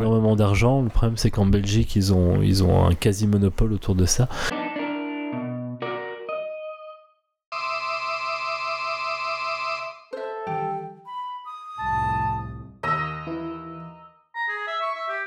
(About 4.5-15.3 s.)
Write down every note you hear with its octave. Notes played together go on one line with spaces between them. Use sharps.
B3 D4 D#4
D4 E4 A#4
B2
F#4 A#4 D5
D#5
E5 C6 D6 D#6
A4 C5 E5
D#3 E3 G3 G4 G5
B5
D#6
C2 F2 A2 A5
D#2 D#5 A#5 E6
E3 E4
A#5
G#4
E5
C#6
E5
G4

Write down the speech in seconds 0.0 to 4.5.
énormément d'argent. Le problème, c'est qu'en Belgique, ils ont, ils ont un quasi-monopole autour de ça.